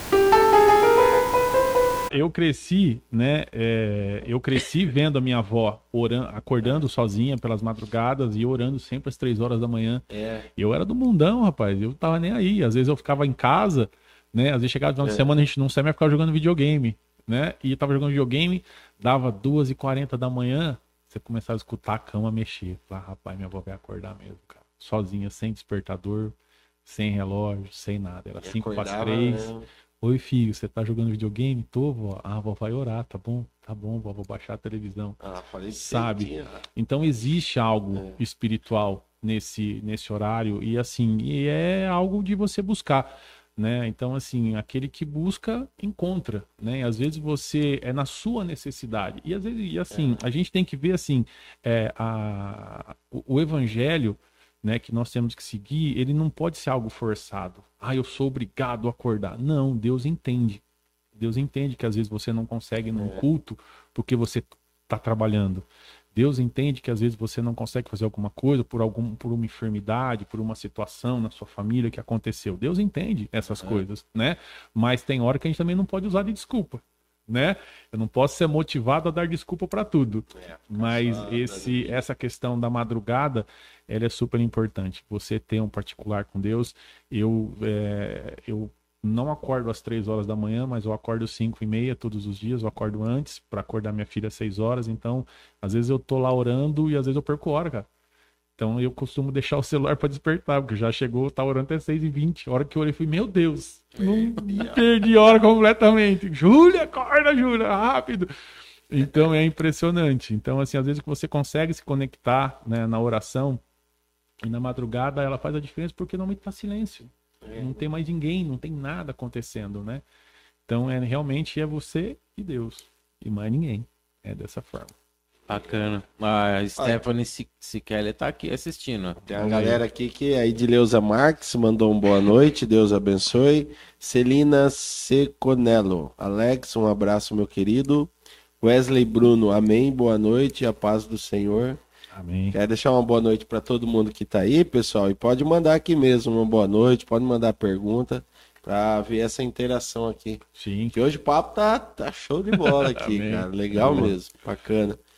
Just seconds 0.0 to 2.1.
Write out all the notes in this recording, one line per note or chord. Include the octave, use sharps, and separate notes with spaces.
G4
A4
G#4
G#4
A#4
B4
B4
B4
C5
B4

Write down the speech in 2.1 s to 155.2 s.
Eu cresci, né? é, eu cresci vendo a minha avó orando, acordando sozinha pelas madrugadas e orando sempre às três horas da manhã. É. Eu era do mundão, rapaz. Eu tava nem aí. Às vezes eu ficava em casa, né? Às vezes chegava no final de É. semana, a gente não sai mais ficava jogando videogame, né? E eu tava jogando videogame, dava 2h40 da manhã, você começava a escutar a cama mexer. Falei, ah, rapaz, minha avó vai acordar mesmo, cara. Sozinha, sem despertador, sem relógio, sem nada. Era E 5 para acordava, 3. Oi, filho, você tá jogando videogame? Tô, vó. Ah, a vó vai orar, tá bom? Tá bom, vó, vou baixar a televisão. Ah, falei Sabe? tinha. Então existe algo É. espiritual nesse, nesse horário e assim, e é algo de você buscar, né? Então assim, aquele que busca encontra, né? Às vezes você é na sua necessidade. E às vezes e assim, a gente tem que ver assim, é, a, o, o evangelho né, que nós temos que seguir, ele não pode ser algo forçado. Ah, eu sou obrigado a acordar. Não, Deus entende. Deus entende que às vezes você não consegue num É. culto porque você está trabalhando. Deus entende que às vezes você não consegue fazer alguma coisa por algum por uma enfermidade, por uma situação na sua família que aconteceu. Deus entende essas É. coisas, né? Mas tem hora que a gente também não pode usar de desculpa, né? Eu não posso ser motivado a dar desculpa para tudo. É, Mas cansado, esse, essa questão da madrugada, ela é super importante. Você ter um particular com Deus. Eu, é, eu não acordo às três horas da manhã, mas eu acordo às cinco e meia todos os dias. Eu acordo antes para acordar minha filha às seis horas. Então, às vezes eu tô lá orando e às vezes eu perco hora, cara. Então eu costumo deixar o celular para despertar, porque já chegou, tá orando até 6 e 20 A hora que eu olhei, fui, meu Deus, não perdi a hora completamente. Júlia, acorda, Júlia, rápido. Então é impressionante. Então, assim, às vezes que você consegue se conectar né, na oração e na madrugada, ela faz a diferença porque normalmente tá silêncio. É. Não tem mais ninguém, não tem nada acontecendo, né? Então, é realmente é você e Deus, e mais ninguém. É dessa forma. Bacana. A Stephanie Siquelli está aqui assistindo. Tem a galera aqui que é Edileuza Marques mandou um boa noite, Deus abençoe. Celina Seconello. Alex, um abraço, meu querido. Wesley Bruno, amém, boa noite, a paz do Senhor. Amém. Quero deixar uma boa noite para todo mundo que está aí, pessoal, e pode mandar aqui mesmo uma boa noite, pode mandar pergunta para ver essa interação aqui. Sim. Que hoje o papo tá, tá show de bola aqui, cara. Legal mesmo, bacana.